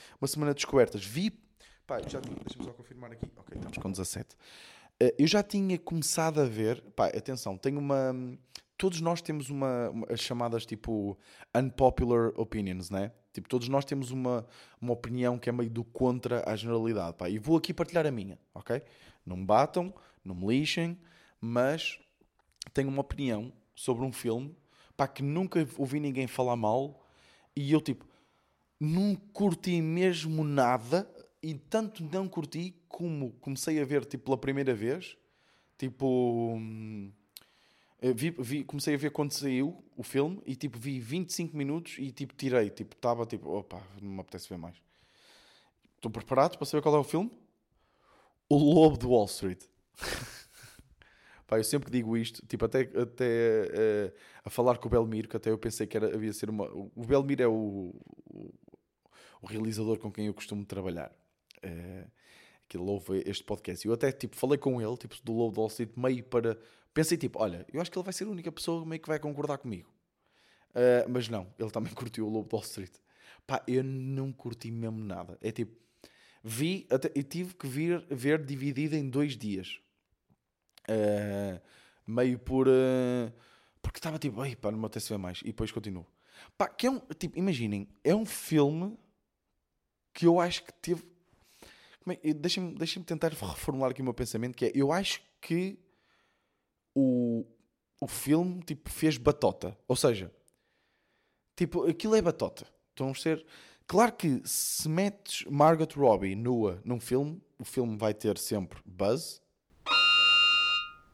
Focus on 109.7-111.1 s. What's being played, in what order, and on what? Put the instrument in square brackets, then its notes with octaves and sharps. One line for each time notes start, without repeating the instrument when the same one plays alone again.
[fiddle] D#6 F6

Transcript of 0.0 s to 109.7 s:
uma semana de descobertas? Vi. Pá, já tinha. Deixa-me só confirmar aqui. Ok, estamos com 17. Eh, eu já tinha começado a ver. Pá, atenção, tenho uma. Todos nós temos uma, uma- as chamadas tipo unpopular opinions, né? Tipo, todos nós temos uma, uma opinião que é meio do contra a generalidade, pá. E vou aqui partilhar a minha, ok? Não me batam, não me lixem, mas tenho uma opinião sobre um filme, pá, que nunca ouvi ninguém falar mal e eu, tipo, não curti mesmo nada e tanto não curti como comecei a ver, tipo, pela primeira vez, tipo... hum, vi- vi- comecei a ver quando saiu o filme e tipo vi 25 minutos e tipo tirei, tipo estava tipo, opa, não me apetece ver mais. Estão preparados para saber qual é o filme? O Lobo de Wall Street. Pá, eu sempre digo isto, tipo, até, até eh, a falar com o Belmiro, que até eu pensei que era, havia ser uma. O Belmiro é o, o, o realizador com quem eu costumo trabalhar. Eh, que ele ouve este podcast. Eu até, tipo, falei com ele, tipo, do Lobo de Wall Street, meio para. Pensei, tipo, olha, eu acho que ele vai ser a única pessoa meio que vai concordar comigo. Uh, mas não, ele também curtiu o Lobo Wall Street. Pá, eu não curti mesmo nada. É tipo, vi, até, e tive que vir, ver dividido em dois dias. Uh, meio por. uh, porque estava tipo, ei, pá, não me apetece ver mais. E depois continuo. Pá, que é um. Tipo, imaginem, é um filme que eu acho que teve. é- Deixem-me deixem tentar reformular aqui o meu pensamento, que é, eu acho que o, o filme, tipo, fez batota. Ou seja, tipo, aquilo é batota. Estão a ser... Claro que se metes Margot Robbie nua num filme, o filme vai ter sempre buzz,